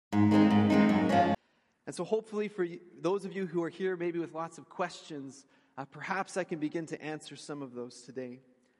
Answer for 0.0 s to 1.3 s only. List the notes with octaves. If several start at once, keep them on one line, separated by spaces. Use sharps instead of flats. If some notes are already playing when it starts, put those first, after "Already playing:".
G#2
D#3 G#3 C4 D#4
G#2
D#3 G#3 C4 D#4
F#2
F3 G#3 C#4